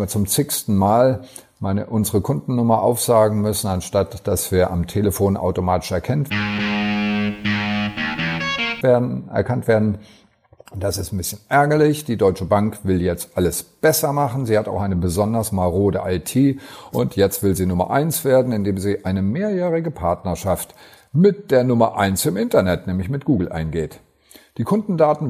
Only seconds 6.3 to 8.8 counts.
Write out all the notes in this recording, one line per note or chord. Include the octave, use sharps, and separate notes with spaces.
G#2
G#2
G#2
D#2
E2
C#5
A#3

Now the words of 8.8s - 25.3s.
werden, erkannt werden. Das ist ein bisschen ärgerlich. Die Deutsche Bank will jetzt alles besser machen. Sie hat auch eine besonders marode IT und jetzt will sie Nummer eins werden, indem sie eine mehrjährige Partnerschaft mit der Nummer eins im Internet, nämlich mit Google eingeht. Die Kundendaten